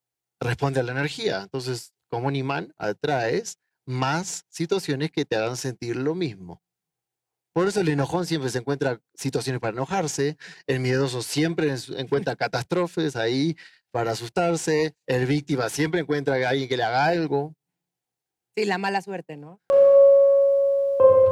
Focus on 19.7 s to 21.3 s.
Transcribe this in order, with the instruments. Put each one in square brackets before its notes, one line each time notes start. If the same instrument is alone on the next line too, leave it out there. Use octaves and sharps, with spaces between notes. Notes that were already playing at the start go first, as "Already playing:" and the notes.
Already playing: [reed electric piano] C#5
C5